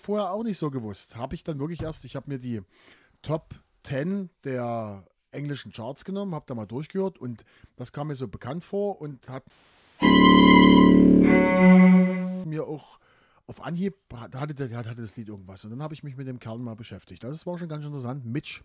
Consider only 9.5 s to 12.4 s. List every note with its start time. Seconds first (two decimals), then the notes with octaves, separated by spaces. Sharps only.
10.02 D1 B5 C6
11.22 F#3